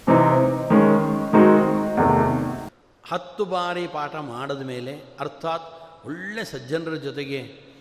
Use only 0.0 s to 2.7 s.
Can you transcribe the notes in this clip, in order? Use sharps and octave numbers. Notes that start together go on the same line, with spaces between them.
C3 E3 C4 D#4
D#3 G#3 C#4
D#3 G#3 C4 D#4 F#4
E2 C3 D#3 A3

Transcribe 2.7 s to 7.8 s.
ಹತ್ತು ಬಾರಿ ಪಾಠ ಮಾಡಿದ ಮೇಲೆ ಅರ್ಥಾತ್ ಒಳ್ಳೆ ಸಜ್ಜನರ ಜೊತೆಗೆ